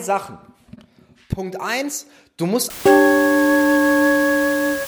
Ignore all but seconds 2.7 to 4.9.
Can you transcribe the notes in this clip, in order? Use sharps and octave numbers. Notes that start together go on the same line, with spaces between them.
D4 G4 C#5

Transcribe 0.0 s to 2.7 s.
Sachen. Punkt eins: du musst